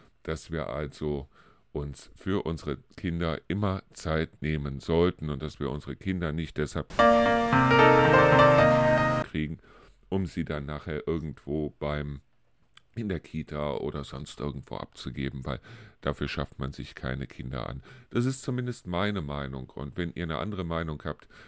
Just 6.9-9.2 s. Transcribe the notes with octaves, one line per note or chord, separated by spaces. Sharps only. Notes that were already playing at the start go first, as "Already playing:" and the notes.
A#3 D5
A#3
C3
A#4
D#4 A4
A#4
D#3
C5
D5
C3
D5
A#3 D#5
D#4
D#5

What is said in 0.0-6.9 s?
dass wir also uns für unsere Kinder immer Zeit nehmen sollten und dass wir unsere Kinder nicht deshalb